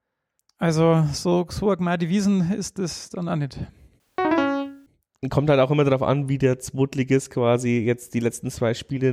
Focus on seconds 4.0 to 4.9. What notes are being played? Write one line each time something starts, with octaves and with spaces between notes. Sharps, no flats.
F#4
D#4
E4
C#4